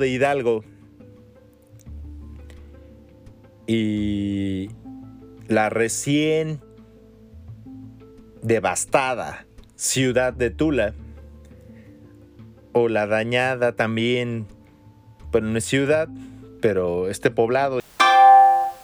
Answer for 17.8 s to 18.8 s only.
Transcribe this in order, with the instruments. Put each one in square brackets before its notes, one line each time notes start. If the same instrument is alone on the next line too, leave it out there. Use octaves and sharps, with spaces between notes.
[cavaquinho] F4 C5 G5 D6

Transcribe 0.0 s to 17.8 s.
de Hidalgo. Y la recién devastada ciudad de Tula o la dañada también, bueno, no es ciudad, pero este poblado